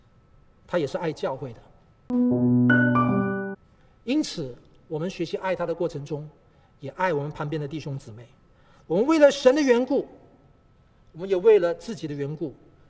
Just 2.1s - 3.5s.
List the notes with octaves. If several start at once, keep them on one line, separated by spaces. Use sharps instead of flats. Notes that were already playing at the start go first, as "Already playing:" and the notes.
Already playing: B3
B2
D4 F#6
D6
G3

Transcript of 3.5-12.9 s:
因此，我们学习爱他的过程中。也爱我们旁边的弟兄姊妹，我们为了神的缘故，我们也为了自己的缘故，